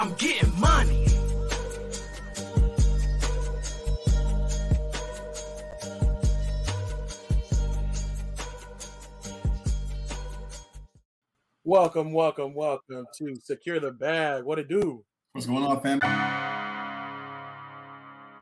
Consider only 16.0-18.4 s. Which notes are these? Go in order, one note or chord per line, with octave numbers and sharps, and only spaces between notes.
G#2 C#3 F#5 F#6 A6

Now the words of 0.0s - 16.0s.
I'm getting money. Welcome, welcome, welcome to Secure the Bag. What it do? What's going on, fam?